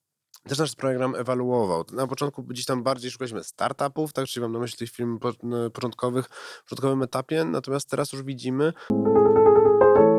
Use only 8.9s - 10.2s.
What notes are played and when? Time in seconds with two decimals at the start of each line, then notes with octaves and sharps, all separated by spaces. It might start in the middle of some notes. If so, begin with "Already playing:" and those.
Already playing: A2 G#3 C4
9.05 A4
9.15 G#4
9.25 A4
9.36 A4
9.46 G#4
9.55 A4
9.65 G#4
9.81 G#4 C5
9.95 E3 A3 A4 C#5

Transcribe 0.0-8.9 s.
też nasz program ewaluował. Na początku gdzieś tam bardziej szukaliśmy startupów, tak, czyli mam na myśli tych firm po- początkowych, w początkowym etapie, natomiast teraz już widzimy,